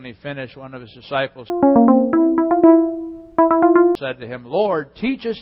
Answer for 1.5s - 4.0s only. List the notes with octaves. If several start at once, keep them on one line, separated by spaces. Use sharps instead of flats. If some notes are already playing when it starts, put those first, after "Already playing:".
Already playing: F4
C#4
A#3
C4
E4
E4
F4
E4
E4
E4
F4
F4